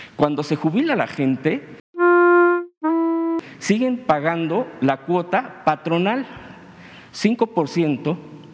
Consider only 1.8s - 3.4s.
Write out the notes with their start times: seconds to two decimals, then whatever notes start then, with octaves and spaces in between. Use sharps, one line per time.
1.97 F4
2.83 D#4
2.90 E4